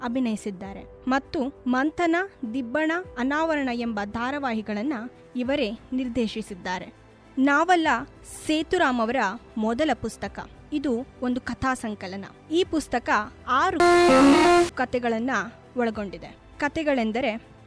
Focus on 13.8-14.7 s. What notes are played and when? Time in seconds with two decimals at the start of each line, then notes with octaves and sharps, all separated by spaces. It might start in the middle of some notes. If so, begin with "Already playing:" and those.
Already playing: F4
14.09 C4
14.21 C#4
14.33 D#4
14.44 F4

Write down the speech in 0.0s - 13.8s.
ಅಭಿನಯಿಸಿದ್ದಾರೆ. ಮತ್ತು ಮಂಥನ, ದಿಬ್ಬಣ, ಅನಾವರಣ ಎಂಬ ಧಾರಾವಾಹಿಗಳನ್ನ ಇವರೇ ನಿರ್ದೇಶಿಸಿದ್ದಾರೆ. ನಾವಲ್ಲ ಸೇತುರಾಮ್ ಅವರ ಮೊದಲ ಪುಸ್ತಕ. ಇದು ಒಂದು ಕಥಾ ಸಂಕಲನ. ಈ ಪುಸ್ತಕ ಆರು